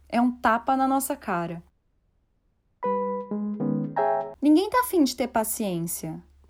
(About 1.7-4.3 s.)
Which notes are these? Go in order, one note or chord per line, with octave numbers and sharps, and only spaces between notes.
G3 B4 B5
G#3
D#3 G#3 B3 C#4
G#4 C#5 E5 G5 G#5 A#5